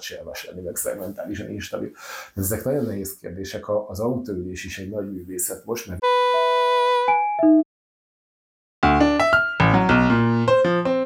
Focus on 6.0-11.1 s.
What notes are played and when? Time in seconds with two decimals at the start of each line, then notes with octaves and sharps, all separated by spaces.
6.03 B4
6.34 E5
7.08 G#5 D7
7.39 D#4 E5
8.83 D2
9.00 D4
9.20 E5
9.33 F6
9.60 A1
9.74 F#3
9.89 B1
10.10 A#2
10.48 C5
10.64 F3
10.85 C4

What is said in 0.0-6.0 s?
sérves lenni, meg szegmentálisan instabil. Ezek nagyon nehéz kérdések. Az autóülés is egy nagy művészet most, mert